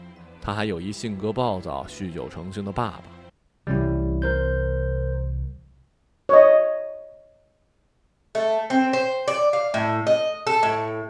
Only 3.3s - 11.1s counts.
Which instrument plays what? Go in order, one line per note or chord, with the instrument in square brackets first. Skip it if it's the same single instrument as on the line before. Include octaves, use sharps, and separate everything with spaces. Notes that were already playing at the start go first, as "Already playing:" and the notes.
[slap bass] C2 C3 E3 [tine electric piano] G3 C#4 E4
[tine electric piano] A#4 C5 G6
[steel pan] C#5 D#5
[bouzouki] A3
C4
C5
D5
F5
A2
D#5
A4
A2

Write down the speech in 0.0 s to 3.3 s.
她还有一性格暴躁、酗酒成性的爸爸，